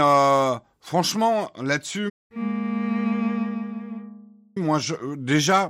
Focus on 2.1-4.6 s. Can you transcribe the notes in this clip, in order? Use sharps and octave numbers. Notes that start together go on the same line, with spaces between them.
G#3 A#3